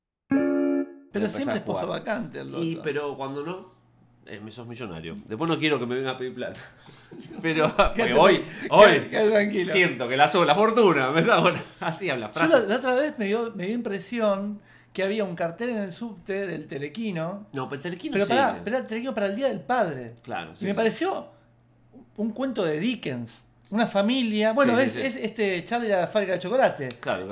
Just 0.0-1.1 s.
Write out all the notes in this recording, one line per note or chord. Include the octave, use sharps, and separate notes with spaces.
C#4 F4 A4 D5